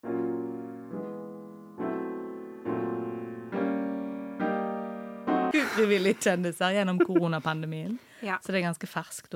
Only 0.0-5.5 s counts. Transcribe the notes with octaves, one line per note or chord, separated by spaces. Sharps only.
A#2 F#3 A#3 C#4 F4
E3 G#3 B3
B2 F#3 A3 C4 E4
A#2 F#3 A3 C4
G3 A#3 C#4
G3 A#3 D#4 G4
F#3 A3 C4 D#4 F#4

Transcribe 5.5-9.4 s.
ufrivillige kjendiser gjennom koronapandemien. Ja. Så det er ganske ferskt.